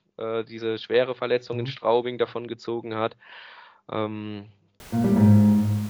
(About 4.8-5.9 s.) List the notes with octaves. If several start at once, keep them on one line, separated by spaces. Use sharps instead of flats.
A#2
G3
G#2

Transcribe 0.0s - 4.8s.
äh, diese schwere Verletzung in mhm. Straubing davon gezogen hat. Ähm,